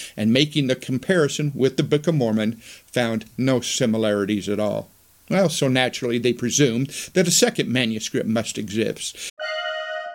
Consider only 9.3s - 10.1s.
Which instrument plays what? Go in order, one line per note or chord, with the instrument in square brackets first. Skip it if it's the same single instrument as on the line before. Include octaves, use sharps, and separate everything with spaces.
[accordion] D#5 [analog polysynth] F5 F#6